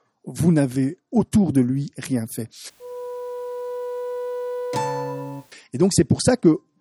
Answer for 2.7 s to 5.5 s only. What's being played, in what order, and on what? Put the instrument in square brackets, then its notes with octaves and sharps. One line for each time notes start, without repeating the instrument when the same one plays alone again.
[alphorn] B4
[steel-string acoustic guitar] C#3 A5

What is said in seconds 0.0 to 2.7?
vous n'avez autour de lui rien fait?